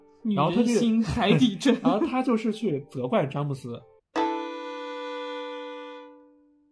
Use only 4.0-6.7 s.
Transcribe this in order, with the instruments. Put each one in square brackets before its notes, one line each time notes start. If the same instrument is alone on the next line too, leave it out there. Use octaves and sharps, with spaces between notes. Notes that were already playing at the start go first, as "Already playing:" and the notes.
[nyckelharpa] D4 B4 [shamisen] E4 A4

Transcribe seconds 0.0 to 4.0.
女然后他心海底针。然后他就是去责怪詹姆斯，